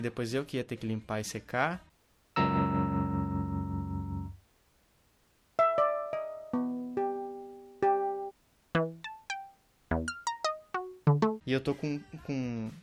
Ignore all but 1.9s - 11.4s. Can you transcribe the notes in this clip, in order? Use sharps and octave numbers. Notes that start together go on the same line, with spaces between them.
C#2 F#2 A#5 E6
E5
D5
D#5
B3
G4
G4
E3
A5
G5
E2
F6
A#5
D#5
F#4
D3
A3